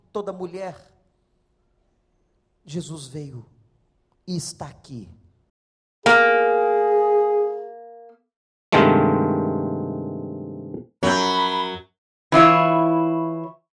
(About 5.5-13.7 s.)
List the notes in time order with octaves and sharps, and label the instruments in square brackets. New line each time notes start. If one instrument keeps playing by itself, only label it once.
[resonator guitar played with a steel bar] A#3 [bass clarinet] G#4
[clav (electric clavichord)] G2 C3 D#3 F3 G#3 A3
[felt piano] F#2 F3 G6 [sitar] F#3 [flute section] B5
[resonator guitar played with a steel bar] E3 E4 F4 C#5